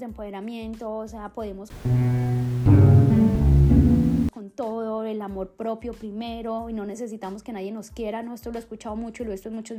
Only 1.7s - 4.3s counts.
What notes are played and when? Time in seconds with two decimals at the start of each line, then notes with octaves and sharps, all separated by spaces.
1.85 B2
2.66 G2 A#2 C#3
3.10 G3 A3
3.34 C#2
3.70 E2 A#3 B3 C#4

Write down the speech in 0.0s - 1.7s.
empoderamiento, o sea, podemos